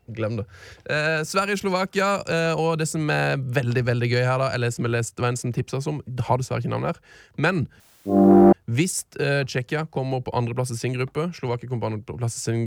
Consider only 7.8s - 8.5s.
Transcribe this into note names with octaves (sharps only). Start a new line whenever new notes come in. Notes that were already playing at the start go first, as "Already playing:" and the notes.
G2 G3 F4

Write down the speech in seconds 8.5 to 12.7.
hvis eh, Tsjekkia kommer på andreplass i sin gruppe, Slovakia kommer på andreplass i sin